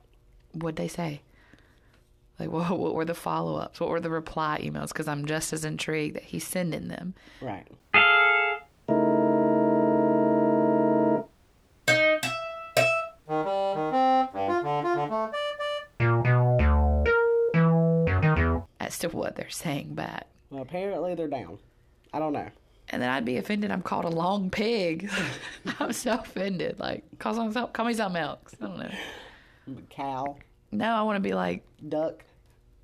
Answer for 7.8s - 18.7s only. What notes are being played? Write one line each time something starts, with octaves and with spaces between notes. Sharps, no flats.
G#4 A4 F5
C#3 A3 D#4 E4 A#4
D#4
E5
E5
D#3
G3
D#3
C4
G2
F4
D3
F4
D3
A3
D5
D5
A#2
B2
D2
A#4
E3
F#2
D#3
E2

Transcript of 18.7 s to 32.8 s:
as to what they're saying back. Well, apparently they're down. I don't know. And then I'd be offended. I'm called a long pig. I'm so offended. Like call something, call me something else. I don't know. Cow, No, I want to be like duck.